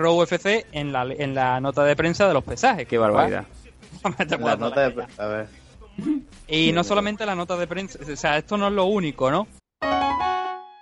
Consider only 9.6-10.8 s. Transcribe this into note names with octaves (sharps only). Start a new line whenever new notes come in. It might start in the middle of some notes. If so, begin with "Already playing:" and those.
C#4 D#5
F#5
G#5
B5
F#4 G#5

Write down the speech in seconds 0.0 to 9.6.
Raw UFC en la, en la nota de prensa de los pesajes. Qué barbaridad. La nota de... A ver. Y no solamente la nota de prensa, o sea, esto no es lo único, ¿no?